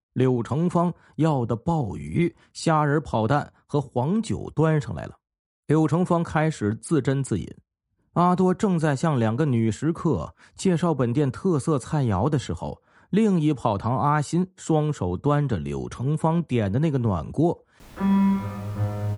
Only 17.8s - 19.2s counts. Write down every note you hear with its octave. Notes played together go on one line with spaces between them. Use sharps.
G3
G#2
G#2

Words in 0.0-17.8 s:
柳成芳要的鲍鱼、虾仁跑蛋和黄酒端上来了。柳成芳开始自斟自饮。阿多正在向两个女食客介绍本店特色菜肴的时候，另一跑堂阿新双手端着柳成芳点的那个暖锅，